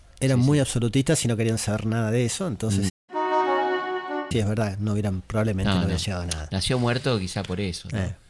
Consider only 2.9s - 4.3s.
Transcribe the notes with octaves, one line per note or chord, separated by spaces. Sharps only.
D#4 F#4
D#4
C#4
D4